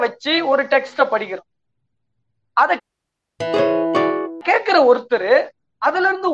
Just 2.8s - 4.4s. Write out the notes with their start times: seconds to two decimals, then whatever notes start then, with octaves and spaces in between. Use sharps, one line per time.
3.40 E3
3.54 G#4 C5 C#5
3.95 F#4 G#4 D5